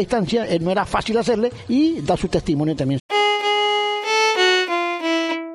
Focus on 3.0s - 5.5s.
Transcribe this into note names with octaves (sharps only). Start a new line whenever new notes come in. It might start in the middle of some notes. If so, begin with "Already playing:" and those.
G#4
G#4
A4
F#4
F4
E4